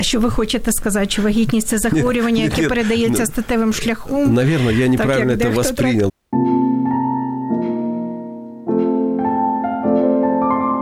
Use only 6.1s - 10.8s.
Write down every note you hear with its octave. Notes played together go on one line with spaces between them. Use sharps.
C3 F3 A#3 F4 A5
A5
A#5
F3 A#3 D#4
F3 A3 C4
G5
A5
F5
F3 A3 C4 D5
C5
A5
D6
C6
D6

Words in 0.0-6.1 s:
А що ви хочете сказати, що вагітність це захворювання, яке передається статевим шляхом? Наверное, я неправильно это воспринял.